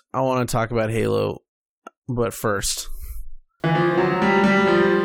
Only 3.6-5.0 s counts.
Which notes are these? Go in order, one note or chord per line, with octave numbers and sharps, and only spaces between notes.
E3
F3
F#3
G3
G3
F3